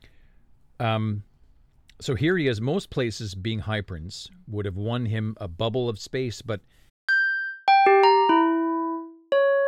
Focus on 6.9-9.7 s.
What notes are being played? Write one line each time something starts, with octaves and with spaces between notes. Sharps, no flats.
G6
G5
G4
A#5
E4
C#5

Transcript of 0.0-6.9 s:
Um, So here he is. Most places, being highprince, would have won him a bubble of space, but